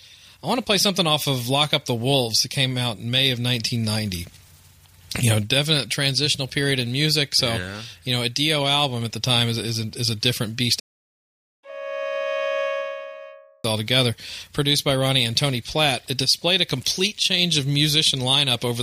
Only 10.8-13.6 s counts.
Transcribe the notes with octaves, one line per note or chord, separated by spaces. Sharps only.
C#5 D#5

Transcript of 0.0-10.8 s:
I want to play something off of Lock Up the Wolves that came out in May of 1990. You know, definite transitional period in music. So, Yeah. you know, a Dio album at the time is, is, a, is a different beast